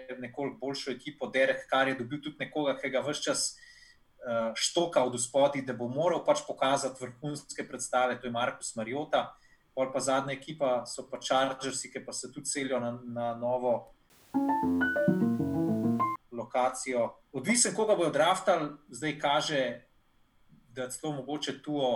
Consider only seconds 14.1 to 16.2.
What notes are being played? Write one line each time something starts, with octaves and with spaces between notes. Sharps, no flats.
C#4
A5
F2
F#6
D5
F#3
A#2
F#1
E3
A2
A#2
C6